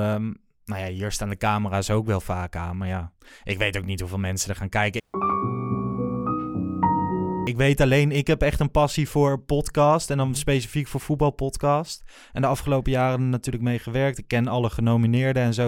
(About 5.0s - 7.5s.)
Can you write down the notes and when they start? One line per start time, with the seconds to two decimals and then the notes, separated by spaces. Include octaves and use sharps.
5.14 G3 C#6
5.21 D6
5.29 C#6
5.42 B2
5.70 C2
5.98 B3
6.26 D#3 D#6
6.55 F#2
6.83 G1 A#5
7.10 F#3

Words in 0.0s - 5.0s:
ehm, nou ja, hier staan de camera's ook wel vaak aan. Maar ja, ik weet ook niet hoeveel mensen er gaan kijken.